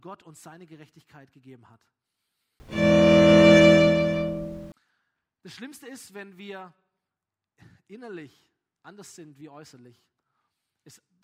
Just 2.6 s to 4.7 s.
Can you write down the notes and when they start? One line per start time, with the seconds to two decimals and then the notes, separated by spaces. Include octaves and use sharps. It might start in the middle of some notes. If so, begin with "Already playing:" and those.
2.73 E2 G#2 D5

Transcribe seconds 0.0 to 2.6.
Gott uns seine Gerechtigkeit gegeben hat.